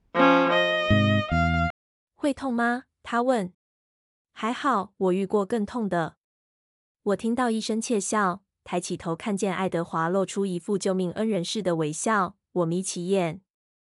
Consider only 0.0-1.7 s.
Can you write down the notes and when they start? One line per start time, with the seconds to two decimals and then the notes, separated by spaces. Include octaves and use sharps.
0.14 F3 C#4
0.53 D#5
0.90 G#2 C3
1.31 E2 F5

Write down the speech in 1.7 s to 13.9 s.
会痛吗？他问。还好，我遇过更痛的。我听到一声窃笑，抬起头看见爱德华露出一副救命恩人似的微笑。我眯起眼。